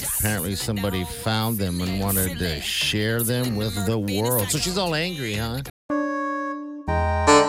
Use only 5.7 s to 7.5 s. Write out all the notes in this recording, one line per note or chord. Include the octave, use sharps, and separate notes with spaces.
D4 C#5
E2 G#3 G5 A#5
D3